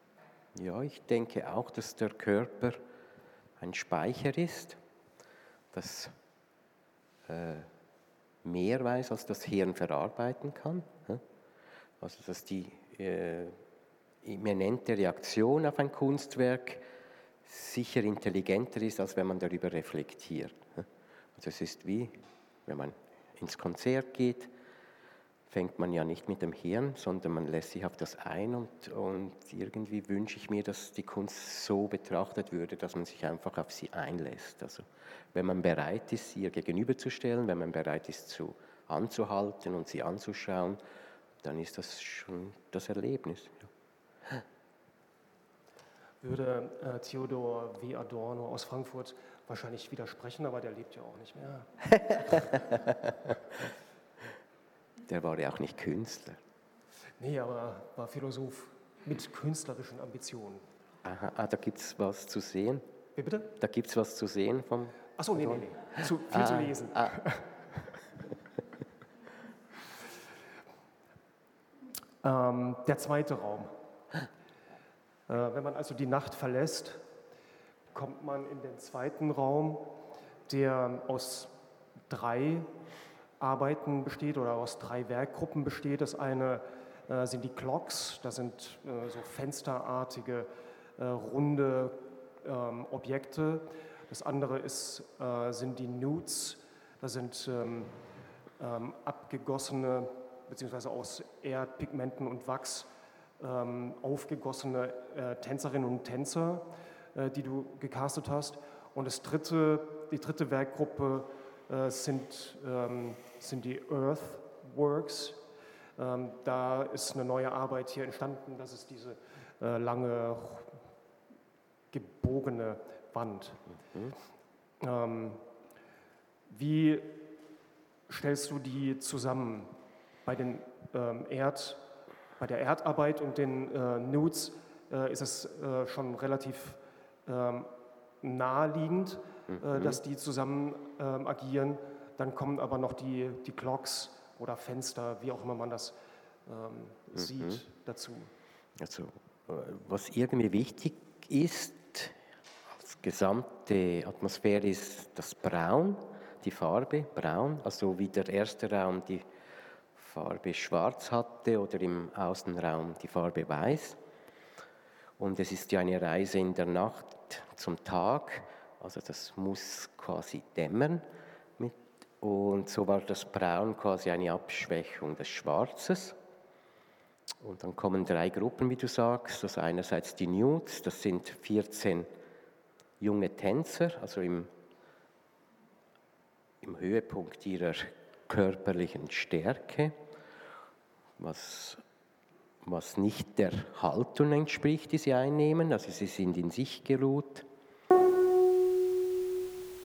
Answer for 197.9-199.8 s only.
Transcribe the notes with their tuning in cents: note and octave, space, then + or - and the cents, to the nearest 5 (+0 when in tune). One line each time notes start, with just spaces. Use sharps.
F#4 -15